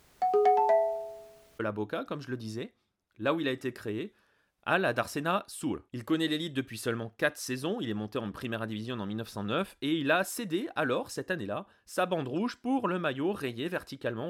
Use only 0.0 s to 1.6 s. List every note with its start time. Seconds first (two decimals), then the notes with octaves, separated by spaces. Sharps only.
0.22 F#5
0.34 G#4
0.45 F#5
0.57 A5
0.69 E5